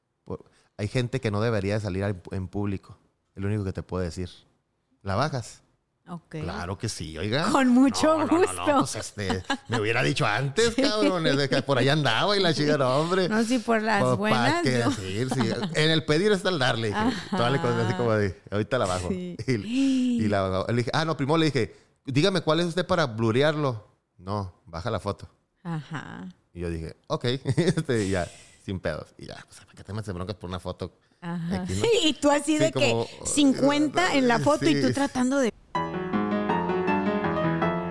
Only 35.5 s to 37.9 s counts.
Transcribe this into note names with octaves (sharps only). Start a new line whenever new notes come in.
E2 B5
F#3
G#2
G#3
F2 A#5
F#3
G2 A5
G#3
E2
D#5
E3
F2 E5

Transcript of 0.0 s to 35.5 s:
"Por- hay gente que no debería de salir al- en público. Es lo único que te puedo decir. ¿La bajas? Ok. Claro que sí, oiga. Con mucho No, no, no, gusto. no, pues este, me hubiera dicho antes, cabrón. que por allá andaba y la chica, no, hombre. No, si por las Pues, ¿pa' buenas. yo- decir? Sí, En el pedir está el darle. Toda la cosa así como de, ahorita la bajo. Sí. Y, y la. Le dije, ah, no, primero le dije, dígame cuál es usted para blurearlo. No, baja la foto. Ajá. Y yo dije, ok, este, ya, sin pedos. Y ya, pues, ¿para qué te metes broncas por una foto? Ajá. Aquí, ¿no? Y tú así Sí, de como- que 50 en la foto y tú tratando de